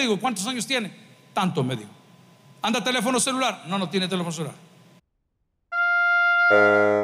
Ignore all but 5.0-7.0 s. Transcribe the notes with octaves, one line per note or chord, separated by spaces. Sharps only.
F5
G#2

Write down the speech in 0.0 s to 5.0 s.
Le digo, ¿cuántos años tiene? Tanto, me dijo. ¿Anda teléfono celular? No, no tiene teléfono celular.